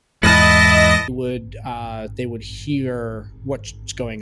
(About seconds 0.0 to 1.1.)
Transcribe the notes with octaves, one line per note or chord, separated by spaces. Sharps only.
E2 G#2 E4 B4 D#5 A5 A#6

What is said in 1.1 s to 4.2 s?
would uh, they would hear what's going